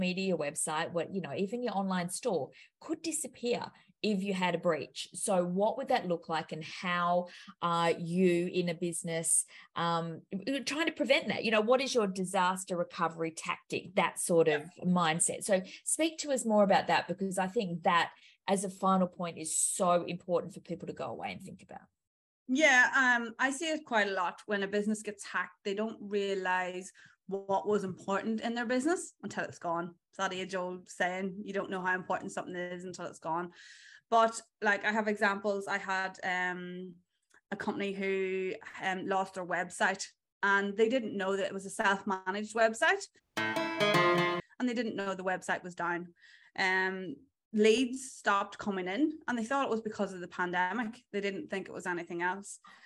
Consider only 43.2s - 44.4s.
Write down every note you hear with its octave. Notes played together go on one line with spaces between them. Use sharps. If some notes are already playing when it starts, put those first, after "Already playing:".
A2
E4
G#3
F3
F3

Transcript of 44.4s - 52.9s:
and they didn't know the website was down. Um, leads stopped coming in and they thought it was because of the pandemic. They didn't think it was anything else